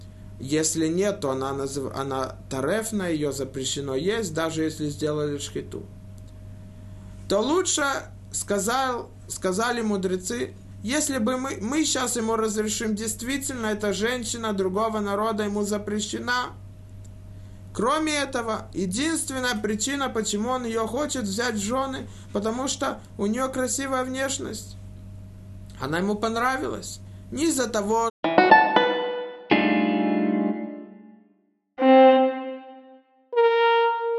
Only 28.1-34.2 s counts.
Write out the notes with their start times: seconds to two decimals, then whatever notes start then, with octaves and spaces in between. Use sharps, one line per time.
28.24 E3
28.38 F#4
28.51 A5
28.76 B4
29.51 G3 A3 D4 D#4 F4 G#4
31.80 C4
33.34 A#4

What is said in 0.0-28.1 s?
Если нет, то она, она тарефна, ее запрещено есть, даже если сделали шхиту. То лучше сказал, сказали мудрецы, если бы мы, мы сейчас ему разрешим, действительно, эта женщина другого народа ему запрещена. Кроме этого, единственная причина, почему он ее хочет взять в жены, потому что у нее красивая внешность. Она ему понравилась. Не из-за того,